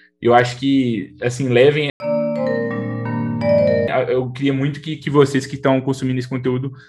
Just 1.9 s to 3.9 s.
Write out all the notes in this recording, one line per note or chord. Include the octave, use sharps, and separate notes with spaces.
C3 D#3 A#3 D4 D5
A#2 G#3 C4 C5
A#4
A#2 G3 D4
G2 D#3 A#3 D4
G2 F3 G#3 D5
D#5
C5
A#4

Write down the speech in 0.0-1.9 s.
Eu acho que, assim, levem.